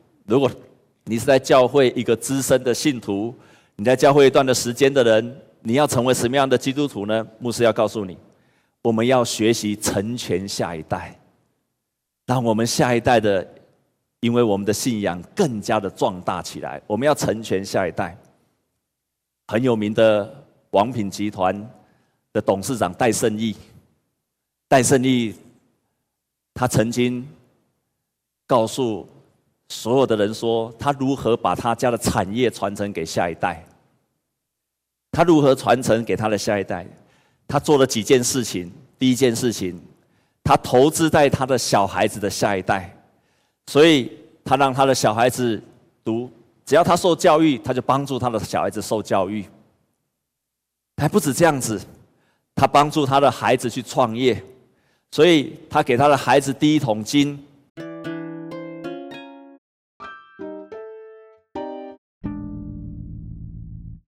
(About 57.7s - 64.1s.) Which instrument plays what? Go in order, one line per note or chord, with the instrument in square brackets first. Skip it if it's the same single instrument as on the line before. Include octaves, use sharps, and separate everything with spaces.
[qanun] E3 D5
E3 D4
C5
C#4 F4
G#5 A#5
[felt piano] D6 E6 G6
G3 D#4
A4 E5
C4 D#4 G4 D5 G5 A#5
[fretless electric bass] D#1 A1 G#3 D4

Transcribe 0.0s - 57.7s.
如果你是在教会一个资深的信徒，你在教会一段的时间的人，你要成为什么样的基督徒呢？牧师要告诉你。我们要学习成全下一代，让我们下一代的，因为我们的信仰更加的壮大起来。我们要成全下一代。很有名的王品集团的董事长戴胜义，戴胜义，他曾经告诉所有的人说，他如何把他家的产业传承给下一代，他如何传承给他的下一代。他做了几件事情。第一件事情，他投资在他的小孩子的下一代，所以他让他的小孩子读，只要他受教育，他就帮助他的小孩子受教育。还不止这样子，他帮助他的孩子去创业，所以他给他的孩子第一桶金